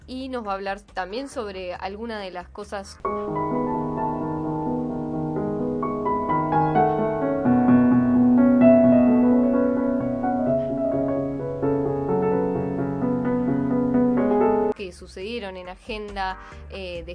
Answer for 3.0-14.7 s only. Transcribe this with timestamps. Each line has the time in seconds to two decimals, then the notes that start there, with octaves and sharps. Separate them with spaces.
3.05 G#3 C#6
3.28 D#3
3.35 B5
3.51 B3 B5
3.67 A5
3.74 D#3
3.97 D#3 A5
4.21 D#3
4.44 D#3
4.66 B3
4.90 D#3
5.13 D#3
5.36 G#3
5.59 B3
5.83 G#3 C#6
6.06 G#3 B5
6.29 D#3 B5
6.52 D#3 G#5
6.75 A3 F#5
6.98 A3
7.21 C#4
7.45 B2
7.68 B2
7.92 B2
8.15 B2
8.38 C#4
8.61 B2 E5
8.84 B2
8.92 D#5
9.07 A3
9.22 B4
9.31 C#4
9.43 C#5
9.54 C#4 B4
9.77 C#4 B4
10.00 B2 C#5
10.23 C#4 F#5
10.39 D#5
10.46 C#3 E5
10.70 C#3
10.77 E5
10.85 D#5
10.92 C#3 C#5
10.98 D#5
11.08 C#5
11.16 C#3
11.39 C#3 B4
11.62 C#3 A4
11.85 C#3 G#4
12.08 F#3 A4
12.22 A4
12.31 C#3 B4
12.55 C#3
12.78 C#3
13.02 B3
13.25 B3
13.48 C#3
13.71 B3
13.94 B3
14.17 G#3 C#5
14.31 G#4
14.40 G#3 A4